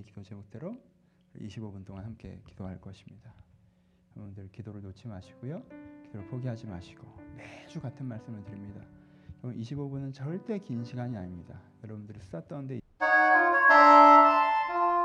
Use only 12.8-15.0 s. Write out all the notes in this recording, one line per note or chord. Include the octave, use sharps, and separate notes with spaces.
D#4 C#5 F#5
F4
C#5
D4 E5 A#5 C6
A5 C6
F4